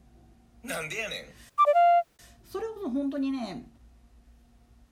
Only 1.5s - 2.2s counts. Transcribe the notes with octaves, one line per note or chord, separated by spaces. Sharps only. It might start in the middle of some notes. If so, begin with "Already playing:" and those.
D6
D5
F5